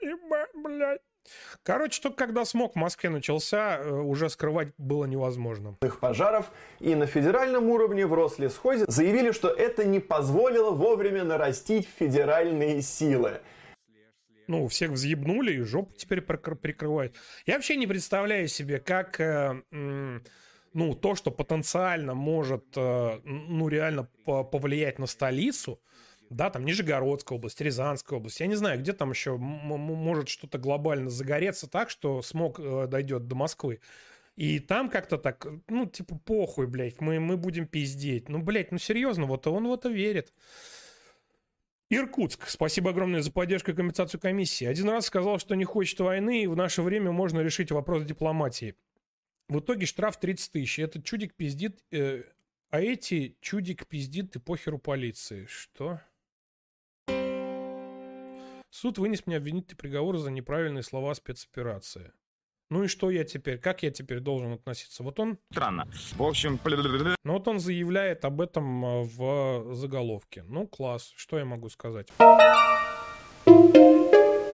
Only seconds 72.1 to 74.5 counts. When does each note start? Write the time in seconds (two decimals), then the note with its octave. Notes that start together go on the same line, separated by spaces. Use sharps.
72.20 A#3 A#4 D#5 E5
72.39 D#5 A5 D#6 E6 F#6 A#6
72.53 D6 F6 A#6 D7
73.46 A1 E4 F4
73.75 D#4 F4 C5
74.13 G#4 D5